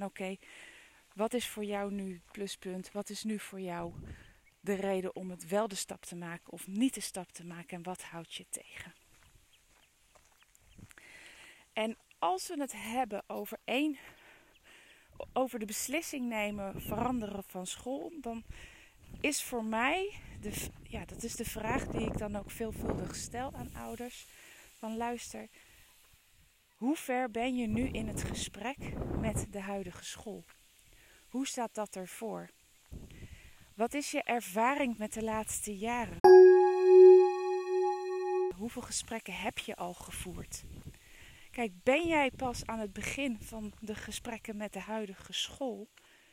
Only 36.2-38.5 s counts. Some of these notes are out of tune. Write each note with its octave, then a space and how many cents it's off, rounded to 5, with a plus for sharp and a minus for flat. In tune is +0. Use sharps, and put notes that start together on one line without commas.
F#4 +0 G#5 -10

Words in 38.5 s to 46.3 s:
Hoeveel gesprekken heb je al gevoerd? Kijk, ben jij pas aan het begin van de gesprekken met de huidige school?